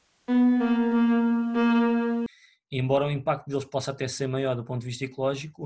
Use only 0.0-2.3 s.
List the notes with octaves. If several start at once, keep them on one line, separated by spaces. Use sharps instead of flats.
B3
A#3
A#3
A#3